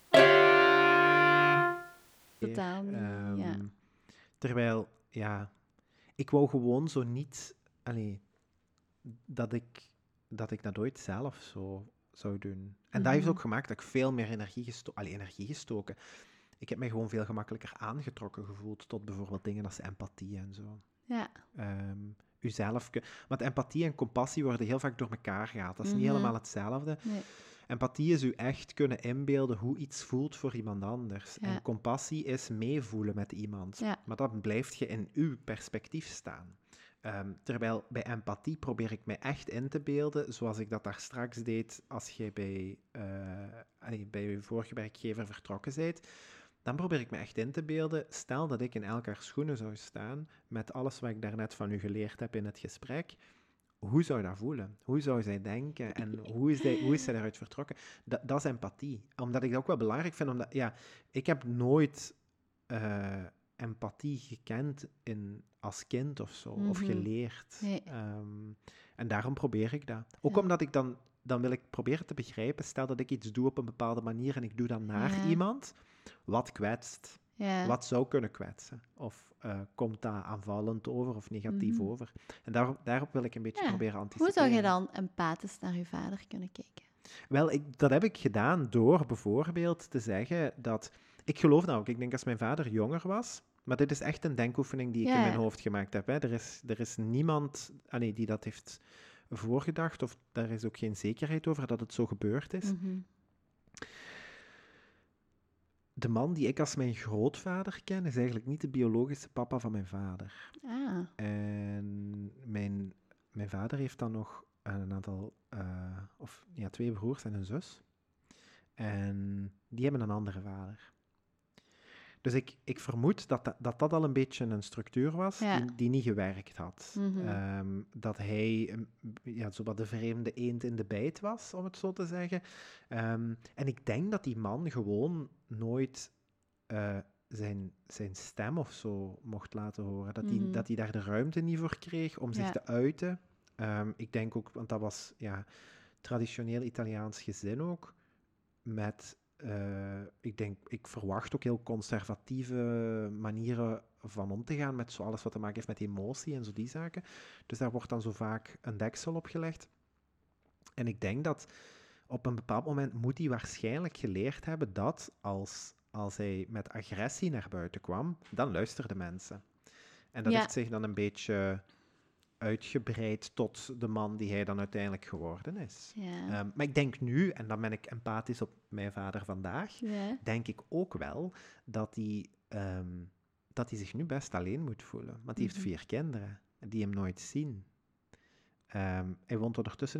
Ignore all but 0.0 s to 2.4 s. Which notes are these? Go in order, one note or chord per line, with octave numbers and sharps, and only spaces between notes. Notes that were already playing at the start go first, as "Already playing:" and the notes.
D3 F4 G4 C#5 E5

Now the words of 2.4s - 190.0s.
totaal niet, Ehm, ja. Terwijl, ja, ik wou gewoon zo niet... Allee, dat ik, dat ik dat ooit zelf zo zou doen. En dat heeft Mhm. ook gemaakt dat ik veel meer energie, gesto allee, energie gestoken. Ik heb mij gewoon veel gemakkelijker aangetrokken gevoeld tot bijvoorbeeld dingen als empathie en zo Ja. ehm uzelf... Want empathie en compassie worden heel vaak door elkaar gehaald. Dat is niet Mhm. helemaal hetzelfde. Nee. Empathie is u echt kunnen inbeelden hoe iets voelt voor iemand anders. Ja. En compassie is meevoelen met iemand. Ja. Maar dat blijft je in uw perspectief staan. Ehm, terwijl bij empathie probeer ik mij echt in te beelden, zoals ik dat daar straks deed als jij bij, eh, bij je vorige werkgever vertrokken bent. Dan probeer ik me echt in te beelden, stel dat ik in elkaar schoenen zou staan, met alles wat ik daarnet van u geleerd heb in het gesprek, hoe zou dat voelen? Hoe zou zij denken? En hoe is, zij, hoe is zij daaruit vertrokken? Dat, dat is empathie. Omdat ik dat ook wel belangrijk vind, omdat, ja, ik heb nooit eh, empathie gekend in, als kind of zo, of Mhm. geleerd. Nee. Ehm, en daarom probeer ik dat. Ook Ja. omdat ik dan, dan wil ik proberen te begrijpen, stel dat ik iets doe op een bepaalde manier en ik doe dat naar Ja. iemand, wat kwetst? Ja. Wat zou kunnen kwetsen? Of eh, komt dat aanvallend over of negatief Mhm. over? En daarop, daarop wil ik een beetje Ja. proberen Hoe anticiperen. zou je dan empathisch naar je vader kunnen kijken? Wel, ik, dat heb ik gedaan door bijvoorbeeld te zeggen dat... Ik geloof nou ook, ik denk als mijn vader jonger was... Maar dit is echt een denkoefening die ik Ja. in mijn hoofd gemaakt heb. Hè. Er, is, er is niemand ah nee, die dat heeft voorgedacht, of daar is ook geen zekerheid over dat het zo gebeurd is. Mhm. De man die ik als mijn grootvader ken, is eigenlijk niet de biologische papa van mijn vader. Ah, En mijn, mijn vader heeft dan nog een aantal, eh, of ja, twee broers en een zus. En die hebben een andere vader. Dus ik, ik vermoed dat, dat dat dat al een beetje een structuur was Ja. die, die niet gewerkt had. Mhm. Ehm, dat hij een- ja, zo wat de vreemde eend in de bijt was, om het zo te zeggen. Ehm, en ik denk dat die man gewoon nooit eh, zijn, zijn stem of zo mocht laten horen. Dat hij Mhm. dat hij daar de ruimte niet voor kreeg om zich te uiten. Ehm, ik denk ook, want dat was ja, traditioneel Italiaans gezin ook, met, eh, ik denk, ik verwacht ook heel conservatieve manieren van om te gaan met zo alles wat te maken heeft met emotie en zo die zaken. Dus daar wordt dan zo vaak een deksel op gelegd. En ik denk dat op een bepaald moment moet hij waarschijnlijk geleerd hebben dat als, als hij met agressie naar buiten kwam, dan luisterden mensen. En dat Ja. heeft zich dan een beetje uitgebreid tot de man die hij dan uiteindelijk geworden is. ja. Ehm, maar ik denk nu, en dan ben ik empathisch op mijn vader vandaag, ja. denk ik ook wel dat hij, ehm, dat hij zich nu best alleen moet voelen. Want hij heeft Mhm. vier kinderen die hem nooit zien. Ehm, hij woont ondertussen